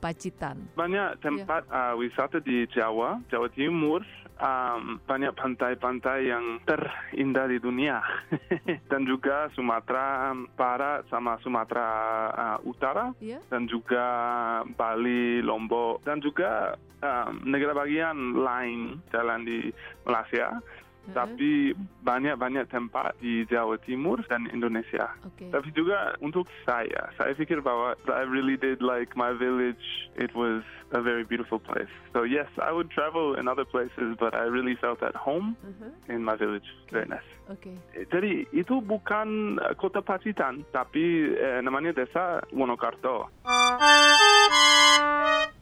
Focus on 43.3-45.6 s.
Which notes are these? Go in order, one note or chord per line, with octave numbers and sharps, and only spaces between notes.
B3 D6
D4 A5 G6
G#4
D4 B5 C6 G#6
D#5